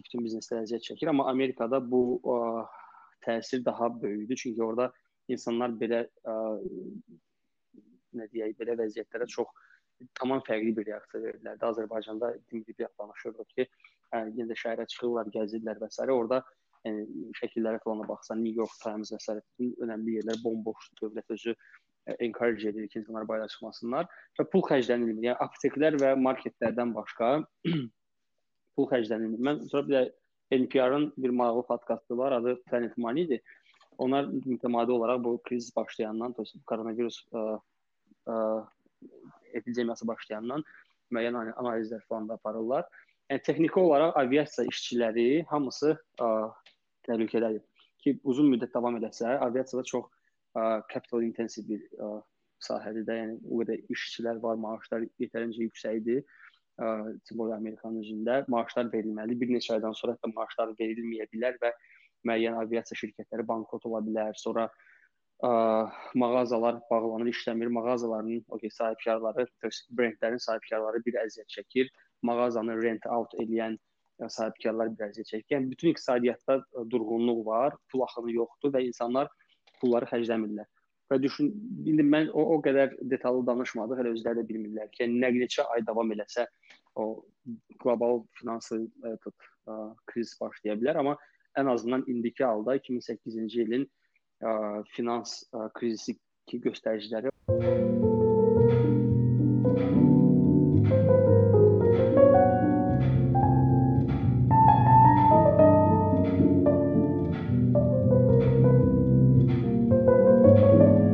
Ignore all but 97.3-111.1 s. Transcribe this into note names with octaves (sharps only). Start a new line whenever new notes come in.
A#2 C5
B4
G3 A#3
A#2 A4
A4
G3 A#3
A#4
B2 A#4
G#3 B3 D4
B2
G#3 B3 D4
F#2 B4
D3 F#3 B3 D4
F#2
D3 F#3 B3 D4
G#2
C5
D#3 F#3
B4
G#2 A#4
D#3 F#3 G#4
A#2 A#4
C5
F#3 B3 D4
C#5
A#2 F#5
F#3 B3 D4
C2
A#2 F3 A3 C4
G5
C2 G#5
A#2 F3 A3 C4
C#2
B2 F#3
C#2 A5
G#5
B2 F#3
A5
G2 A#5
A5
E3 A3 D#5
D5
G2 D#5
E3 A3
F#2
C#3 F3 A3 D4
F#2 D5
C#3 F3 A3 D4
E2
B2 G3 B3
E2 D5
C5
B2 G3 B3
B4
C2 A#4
A#4
C3 E3 G3 B3
B4
C2
C3 E3 G3 B3
A#2
G3 A#3
A#2 C5
B4
G3 A#3
C5
G#2 C#5
C#5
E3 G#3 B3 D4
D5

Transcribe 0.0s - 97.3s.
bütün bizneslər əziyyət çəkir, amma Amerikada bu ə, təsir daha böyükdür. Çünki orada insanlar belə ə, nə deyək, belə vəziyyətlərə çox tamam fərqli bir reaksiya verirlər. Azərbaycanda dimdik danışırıq ki, hə, yenə də şəhərə çıxırlar, gəzirlər və s. Orada yəni şəkillərə falan baxsan, New York Times və s. önəmli yerlər bomboşdur. Dövlət özü encourage edir ki, insanlar bayıra çıxmasınlar və pul xərclənilmir. Yəni apteklər və marketlərdən başqa pul xərclənilmir. Mən sonra bir də NPR-ın bir maraqlı podkastı var, adı Planet Money idi. Onlar mütəmadi olaraq bu kriz başlayandan, koronavirus ə, ə, epidemiyası başlayandan müəyyən analizlər falan da aparırlar. Yəni texniki olaraq aviasiya işçiləri hamısı ə, təhlükədədir. Ki uzun müddət davam edəsə, aviasiyada çox ə, capital intensive bir ə, sahədir də, yəni o qədər işçilər var, maaşlar yetərincə yüksəkdir Timor Amerikanın üzündə maaşlar verilməli. Bir neçə aydan sonra hətta maaşlar verilməyə bilər və müəyyən aviasiya şirkətləri bankrot ola bilər. Sonra ə, mağazalar bağlanır, işləmir. Mağazaların okey sahibkarları, brendlərin sahibkarları bir əziyyət çəkir. Mağazanı rent out edən sahibkarlar bir əziyyət çəkir. Yəni bütün iqtisadiyyatda durğunluq var, pul axını yoxdur və insanlar pulları xərcləmirlər. Və düşün, indi mən o, o qədər detallı danışmadıq, hələ özləri də bilmirlər ki, yəni nə neçə ay davam eləsə o qlobal finansı e, tut, ə, kriz başlaya bilər, amma ən azından indiki halda 2008-ci ilin ə, finans ə, krizisi ki göstəriciləri